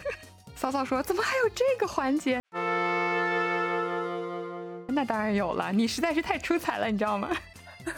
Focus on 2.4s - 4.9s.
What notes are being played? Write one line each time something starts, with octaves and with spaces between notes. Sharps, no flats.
F3 A4 A#4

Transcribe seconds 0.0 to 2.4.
骚骚说：“怎么还有这个环节？